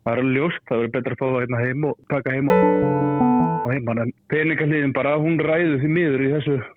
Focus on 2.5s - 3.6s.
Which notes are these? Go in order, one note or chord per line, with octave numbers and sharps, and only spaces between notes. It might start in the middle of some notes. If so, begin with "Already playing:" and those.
Already playing: F#3 A4 B4
D4
C#3
D4
B3
E3